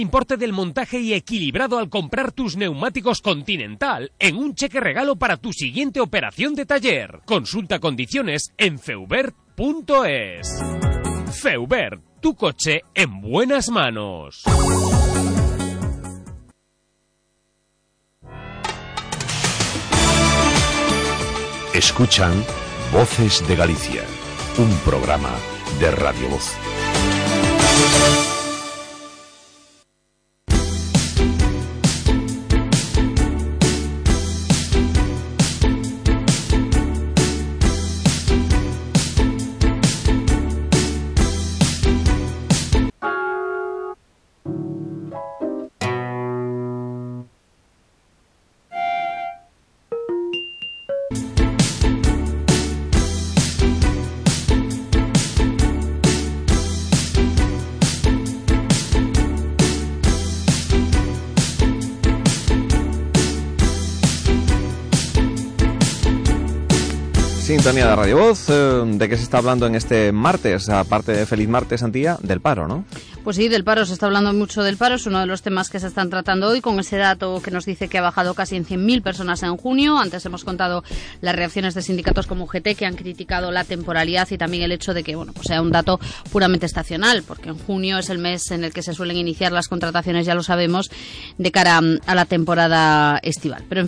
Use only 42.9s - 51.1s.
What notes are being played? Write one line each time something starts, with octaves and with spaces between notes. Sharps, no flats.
F#4 G#4 F5 G#5
A2 D3 D#3 F#3
C#5 E5 G#5 B5
C4 D#4 E4 G4 C5 D5
B2 B3
F5 G5
A#4
F4
F7
F7
C#5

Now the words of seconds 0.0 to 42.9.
importe del montaje y equilibrado al comprar tus neumáticos Continental en un cheque regalo para tu siguiente operación de taller. Consulta condiciones en feubert.es. Feubert, tu coche en buenas manos. Escuchan Voces de Galicia, un programa de Radio Voz.